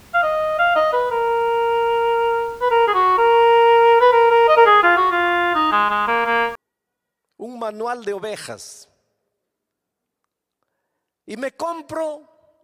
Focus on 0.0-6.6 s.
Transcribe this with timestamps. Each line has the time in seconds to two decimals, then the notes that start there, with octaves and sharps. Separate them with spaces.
0.14 F5
0.23 D#5
0.59 F5
0.76 D#5
0.93 B4
1.11 A#4
2.61 B4
2.71 A#4
2.87 G#4
2.94 F#4
3.18 A#4
4.01 B4
4.12 A#4
4.30 A#4
4.48 D#5
4.57 A#4
4.66 G#4
4.83 F4
4.97 F#4
5.11 F4
5.55 D#4
5.72 G#3
5.90 G#3
6.07 A#3
6.25 A#3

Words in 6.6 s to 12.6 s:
un manual de ovejas. Y me compro